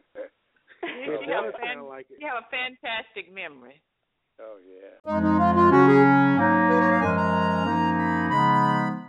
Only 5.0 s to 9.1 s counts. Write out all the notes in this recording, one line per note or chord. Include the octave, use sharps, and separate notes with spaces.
F2 F3 G#3 D#4
D#4
F4
F4
C#3 F#3 C#4 F#4
G#4
G#2 F#3 A#3 D#4
B4
C#5
F5
F#2 F3 G#3 C#4 G#5
A#5
F#2 F3 A#3 D#4
B5
C#3 F3 G#3 B3 D#4 B5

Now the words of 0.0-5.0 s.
She It have a fan- like it. She have a fantastic memory. oh yeah.